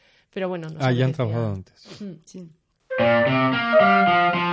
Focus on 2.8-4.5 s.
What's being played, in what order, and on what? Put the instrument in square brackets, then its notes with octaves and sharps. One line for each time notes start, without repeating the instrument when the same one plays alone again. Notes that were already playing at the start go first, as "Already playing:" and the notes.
[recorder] C5
[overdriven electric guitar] A#2 [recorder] D5
[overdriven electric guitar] C3
A#3
[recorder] D#5
[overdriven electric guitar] G3 [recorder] F5
[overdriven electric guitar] F3
F3